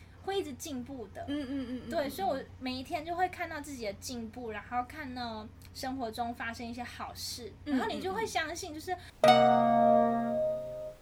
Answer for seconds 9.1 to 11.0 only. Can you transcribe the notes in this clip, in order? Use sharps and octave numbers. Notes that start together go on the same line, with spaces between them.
C3 A#3 D#5 F#5